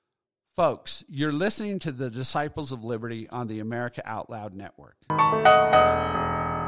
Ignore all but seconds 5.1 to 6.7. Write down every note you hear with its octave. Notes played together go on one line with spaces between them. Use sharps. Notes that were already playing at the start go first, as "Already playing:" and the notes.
Already playing: G#2 D#3 B5
A5 C#6
A3
D#5 F#5
E1 D#5 F#5
E1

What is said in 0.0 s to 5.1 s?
Folks, you're listening to the Disciples of Liberty on the America Out Loud Network.